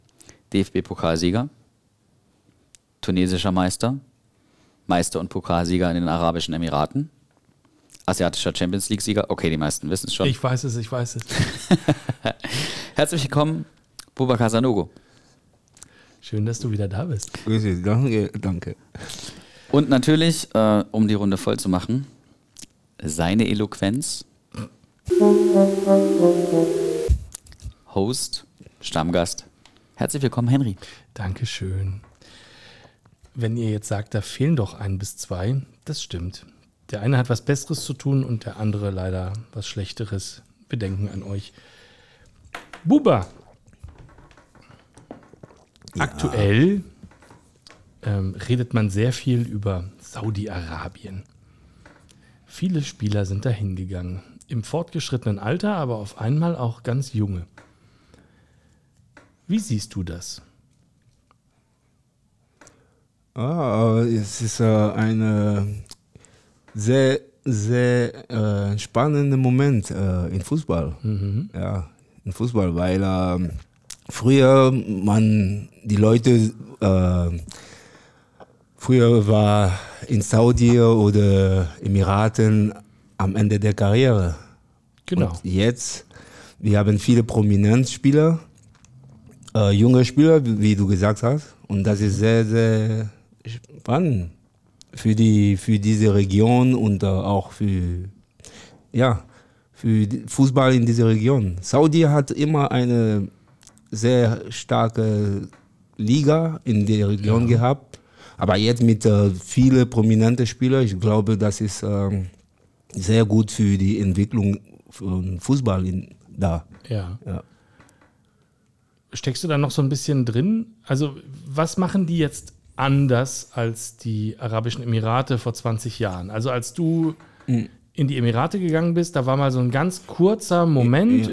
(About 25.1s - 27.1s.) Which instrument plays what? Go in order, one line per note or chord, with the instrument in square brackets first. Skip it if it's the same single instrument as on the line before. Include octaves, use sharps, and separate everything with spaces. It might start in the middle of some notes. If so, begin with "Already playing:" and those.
Already playing: [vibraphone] F4 F#4
[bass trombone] G#3
[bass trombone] G3 [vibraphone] G4
[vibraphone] G4
[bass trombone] G3 [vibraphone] D#4
[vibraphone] E4
[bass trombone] F3 [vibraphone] F4
[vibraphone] F#4
[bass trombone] E3 [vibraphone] G4
[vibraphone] G#4
A#4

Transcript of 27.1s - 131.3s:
Host, Stammgast. Herzlich willkommen, Henry. Dankeschön. Wenn ihr jetzt sagt, da fehlen doch ein bis zwei, das stimmt. Der eine hat was Besseres zu tun und der andere leider was Schlechteres. Wir denken an euch. Buba. Aktuell ähm, redet man sehr viel über Saudi-Arabien. Viele Spieler sind da hingegangen. Im fortgeschrittenen Alter, aber auf einmal auch ganz junge. Wie siehst du das? Ah, es ist äh, ein sehr, sehr äh, spannender Moment äh, im Fußball. Ja, im Fußball, weil äh, früher man die Leute äh, früher war in Saudi oder Emiraten am Ende der Karriere. Genau. Und jetzt, wir haben viele Prominenzspieler, äh, junge Spieler, wie du gesagt hast. Und das ist sehr, sehr spannend für, die, für diese Region und äh, auch für, ja, für Fußball in dieser Region. Saudi hat immer eine sehr starke Liga in der Region gehabt. Aber jetzt mit äh, vielen prominenten Spielern, ich glaube, das ist ähm, sehr gut für die Entwicklung von Fußball in, da. Ja. Ja. Steckst du da noch so ein bisschen drin? Also, was machen die jetzt anders als die Arabischen Emirate vor 20 Jahren? Also, als du in die Emirate gegangen bist, da war mal so ein ganz kurzer Moment Ja.